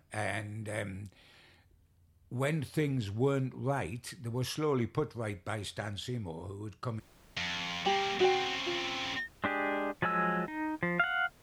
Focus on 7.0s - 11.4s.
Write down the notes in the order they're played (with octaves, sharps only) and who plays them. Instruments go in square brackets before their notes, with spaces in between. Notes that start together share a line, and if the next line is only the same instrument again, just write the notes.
[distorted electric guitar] F2
[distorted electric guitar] G3 A#3 [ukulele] G4 G5
[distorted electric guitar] C#3 C4 [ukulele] F#4 G5
[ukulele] F4
[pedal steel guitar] G#3 D4 G4 G#4
F3 F#3 G#3 G#5 E6
D#4
F3
F5 F#5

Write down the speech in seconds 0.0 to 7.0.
And um, when things weren't right, they were slowly put right by Stan Seymour, who had come